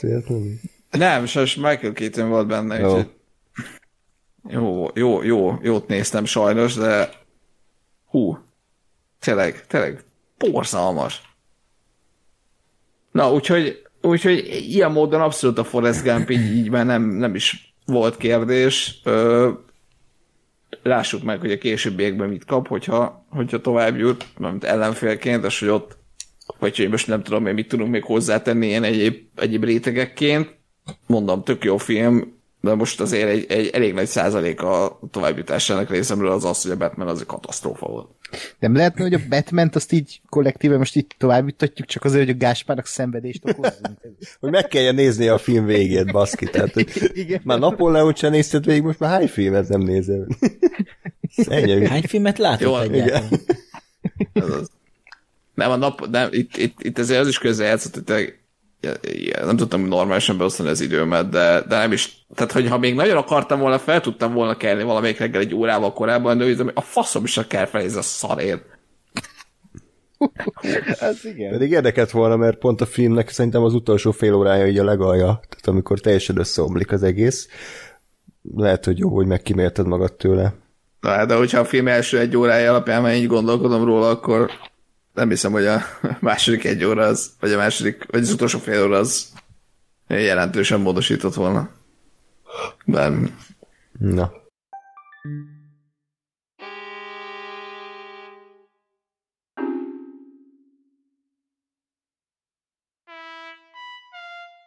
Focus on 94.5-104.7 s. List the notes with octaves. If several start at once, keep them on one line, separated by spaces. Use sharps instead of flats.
G5
D6
A6
D3
G#3 G4
C4 C#4 D#4 F4 G4 G#4
E4
B5
F5